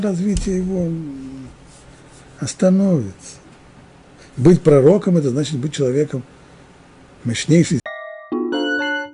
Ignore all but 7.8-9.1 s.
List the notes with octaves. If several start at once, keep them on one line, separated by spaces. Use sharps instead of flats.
D#5 E5 D6 A#6
B3 D#4 F4 F#4
D4 A4 C5 F5 F#6
C#5 A5 C7